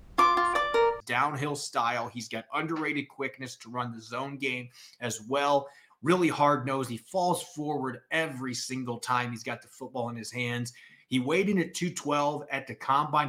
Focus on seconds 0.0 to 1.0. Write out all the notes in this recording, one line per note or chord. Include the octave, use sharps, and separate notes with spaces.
F4 D6
F4
D5 D6
A#4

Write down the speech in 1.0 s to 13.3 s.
downhill style. He's got underrated quickness to run the zone game as well. Really hard nosed. He falls forward every single time he's got the football in his hands. He weighed in at 212 at the combine.